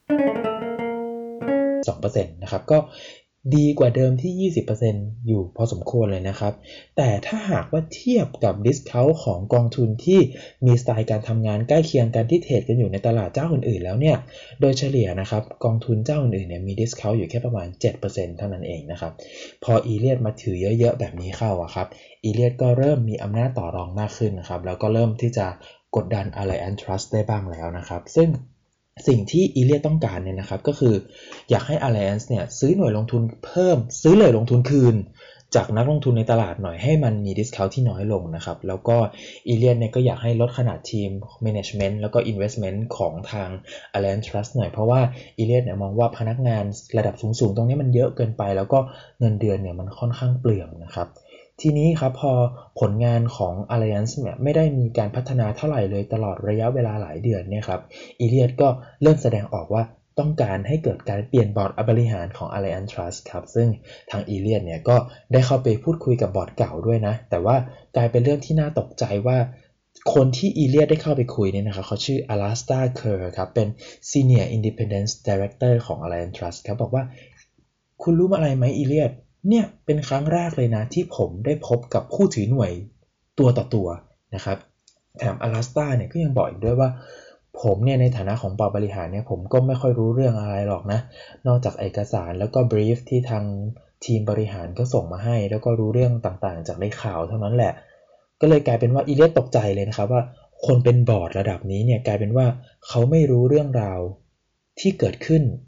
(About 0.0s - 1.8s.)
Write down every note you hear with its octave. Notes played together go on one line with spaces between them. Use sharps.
D4
C#4
A3
A#3
A3
A#3
A#3
A#3
C#4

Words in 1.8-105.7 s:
12%นะครับ ก็ ดีกว่าเดิมที่ 20%อยู่พอสมควรเลยนะครับ แต่ถ้าหากว่าเทียบกับ discount ของกองทุนที่ มีสไตล์การทำงานใกล้เคียงกันที่ trade กันอยู่ในตลาดเจ้าอื่นๆ แล้วเนี่ย โดยเฉลี่ยนะครับกองทุนเจ้าอื่นๆเนี่ยมี discount อยู่แค่ประมาณ 7%เท่านั้นเองนะครับ พอ Elliott มาถือเยอะๆ แบบนี้เข้าอะครับ Elliott ก็เริ่มมีอำนาจต่อรองมากขึ้นนะครับ แล้วก็เริ่มที่จะ กดดัน Alliance Trust ได้บ้างแล้วนะครับ ซึ่ง สิ่งที่ Elliott ต้องการเนี่ยนะครับก็คือ อยากให้ Alliance เนี่ยซื้อหน่วยลงทุนเพิ่ม ซื้อหน่วยลงทุนคืน จากนักลงทุนในตลาดหน่อยให้มันมี discount ที่น้อยลงนะครับ แล้วก็ Elliott เนี่ยก็อยากให้ลดขนาดทีม Management แล้วก็ Investment ของทาง Alliance Trust หน่อย เพราะว่า Elliott เนี่ยมองว่าพนักงาน ระดับสูงๆ ตรงนี้มันเยอะเกินไป แล้วก็เงินเดือนเนี่ยมันค่อนข้างเปลืองนะครับทีนี้ครับพอ ผลงานของ Alliance เนี่ยไม่ได้มีการพัฒนาเท่าไหร่เลยตลอดระยะเวลาหลายเดือนเนี่ยครับ Elliott ก็ เริ่มแสดงออกว่า ต้องการให้เกิดการเปลี่ยนบอร์ดบริหารของ Alliance Trust ครับ ซึ่ง ทาง Elliott เนี่ยก็ ได้เข้าไปพูดคุยกับบอร์ดเก่าด้วยนะ แต่ว่ากลายเป็นเรื่องที่น่าตกใจว่า คนที่ Elliott ได้เข้าไปคุยเนี่ยนะครับเขาชื่อ Alastair Kerr ครับเป็น Senior Independent Director ของ Alliance Trust ครับบอกว่า คุณรู้อะไรไหมอีเลียดเนี่ยเป็นครั้งแรกเลยนะที่ผมได้พบกับผู้ถือหน่วยตัวต่อตัวนะครับแถมอลาสตาเนี่ยก็ยังบอกอีกด้วยว่าผมเนี่ยในฐานะของบอร์ดบริหารเนี่ยผมก็ไม่ค่อยรู้เรื่องอะไรหรอกนะนอกจากเอกสารแล้วก็บรีฟที่ทางทีมบริหารก็ส่งมาให้ แล้วก็รู้เรื่องต่างๆ จากในข่าวเท่านั้นแหละก็เลยกลายเป็นว่าอีเลียตกใจเลยนะครับว่าคนเป็นบอร์ดระดับนี้เนี่ยกลายเป็นว่าเขาไม่รู้เรื่องราวที่เกิดขึ้น